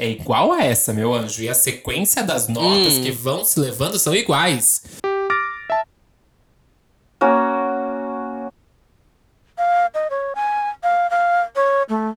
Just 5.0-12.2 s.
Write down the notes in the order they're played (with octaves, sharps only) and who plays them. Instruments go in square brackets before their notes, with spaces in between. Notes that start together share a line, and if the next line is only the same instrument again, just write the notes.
[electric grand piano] G4
D6 F6 A6 A#6 D7
E5 A5
[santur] A#3 C#4 F#4
[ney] F5
D#5
C#5
G#5
F5
F5
C#5
A3